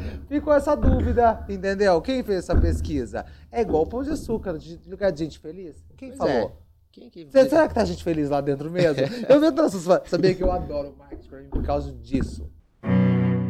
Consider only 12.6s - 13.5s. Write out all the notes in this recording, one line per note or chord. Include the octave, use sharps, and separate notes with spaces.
F#2 B2